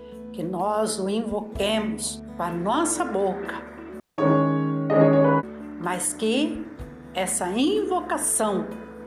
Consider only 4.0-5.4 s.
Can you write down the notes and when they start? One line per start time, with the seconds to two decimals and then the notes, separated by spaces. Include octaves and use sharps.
4.18 D#3 G#3 C#4 C#5
4.89 D#3 G#3 C#4 D#5
5.01 C#5
5.13 C#5
5.24 B4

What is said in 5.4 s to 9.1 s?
mas que essa invocação